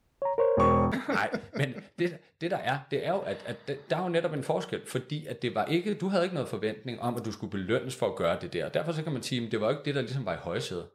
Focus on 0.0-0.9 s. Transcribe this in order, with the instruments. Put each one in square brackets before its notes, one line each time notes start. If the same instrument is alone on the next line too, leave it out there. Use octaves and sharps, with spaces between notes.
[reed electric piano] C#5 A#5
A#4 C5 C#5
[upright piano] E1 C#6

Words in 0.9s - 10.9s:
nej, men det, det der er, det er jo, at, at der er jo netop en forskel, fordi at det var ikke, du havde ikke noget forventning om, at du skulle belønnes for at gøre det der. Derfor så kan man sige, at det var ikke det, der ligesom var i højsædet.